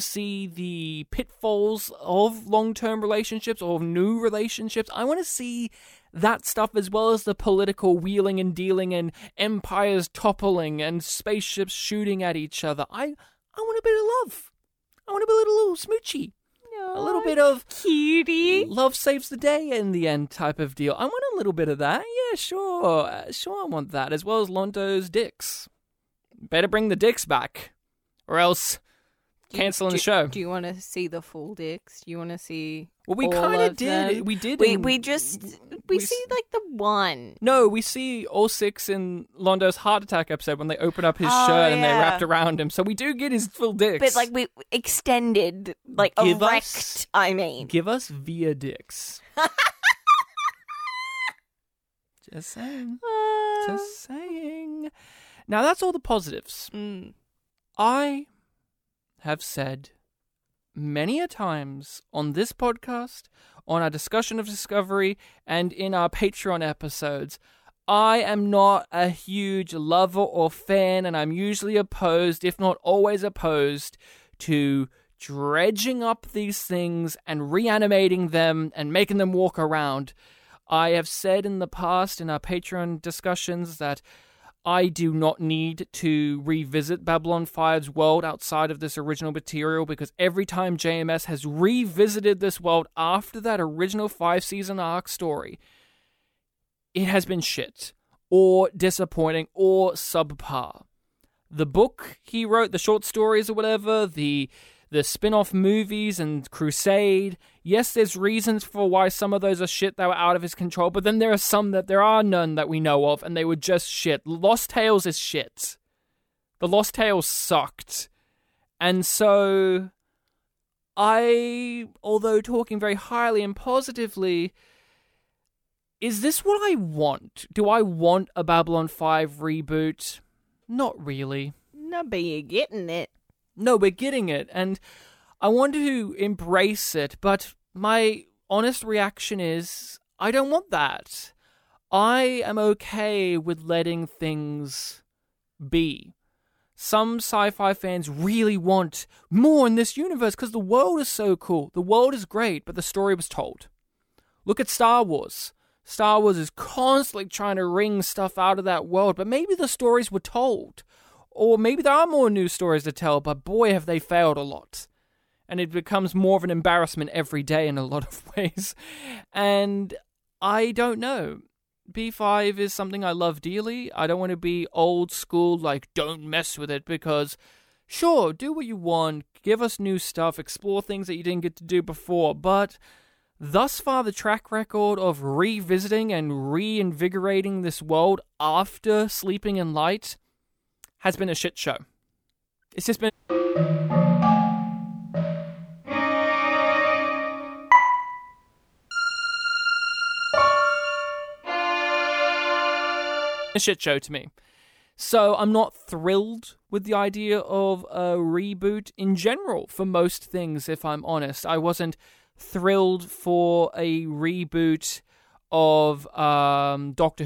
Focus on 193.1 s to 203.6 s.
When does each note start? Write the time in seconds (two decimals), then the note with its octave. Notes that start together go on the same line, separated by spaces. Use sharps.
193.29 E4 F4 C5
193.55 D#3 E3 D#5
193.90 D3 E3 F3 A#3
194.22 A3 D#5 F#5 G#5 D6
195.14 E3 D#5
195.87 C#4 D#4 D5 D#5
197.72 B5
198.91 F6
200.34 D5 C#6
201.46 D4 F4 D5 F6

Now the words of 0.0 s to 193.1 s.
to see the pitfalls of long term relationships or new relationships. I want to see that stuff as well as the political wheeling and dealing and empires toppling and spaceships shooting at each other. I I want a bit of love. I want a bit, a little smoochy. A little bit of cutie. love saves the day in the end type of deal. I want a little bit of that. Yeah, sure. Uh, Sure, I want that. As well as Londo's dicks. Better bring the dicks back. Or else canceling do, the show. Do you want to see the full dicks? Do you want to see? well, we kind of of did. them? We did. We in- we just we, we see s- like the one. No, we see all six in Londo's heart attack episode when they open up his Oh, shirt and they yeah. wrapped around him. So we do get his full dicks. But like we extended, like Give erect. us- I mean, give us via dicks. Just saying. Uh, Just saying. Now that's all the positives. mm, I have said many a times on this podcast, on our discussion of Discovery, and in our Patreon episodes. I am not a huge lover or fan, and I'm usually opposed, if not always opposed, to dredging up these things and reanimating them and making them walk around. I have said in the past in our Patreon discussions that I do not need to revisit Babylon 5's world outside of this original material because every time JMS has revisited this world after that original five season arc story, it has been shit or disappointing or subpar. The book he wrote, the short stories or whatever, the the spin-off movies and Crusade. Yes, there's reasons for why some of those are shit that were out of his control, but then there are some that there are none that we know of, and they were just shit. Lost Tales is shit. The Lost Tales sucked. And so I although talking very highly and positively, is this what I want? Do I want a Babylon 5 reboot? Not really. no, but you're getting it. No, we're getting it, and I want to embrace it, but my honest reaction is I don't want that. I am okay with letting things be. some sci-fi fans really want more in this universe because the world is so cool. The world is great, but the story was told. Look at Star Wars. Star Wars is constantly trying to wring stuff out of that world, but maybe the stories were told. Or maybe there are more new stories to tell, but boy, have they failed a lot. And it becomes more of an embarrassment every day in a lot of ways. And I don't know. B5 is something I love dearly. I don't want to be old school, like, don't mess with it, because sure, do what you want, give us new stuff, explore things that you didn't get to do before, but thus far, the track record of revisiting and reinvigorating this world after Sleeping in Light has been a shit show. It's just been